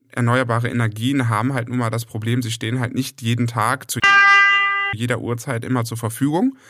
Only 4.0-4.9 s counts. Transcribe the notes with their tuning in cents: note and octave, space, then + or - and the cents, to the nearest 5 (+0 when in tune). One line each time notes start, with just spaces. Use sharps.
G4 +30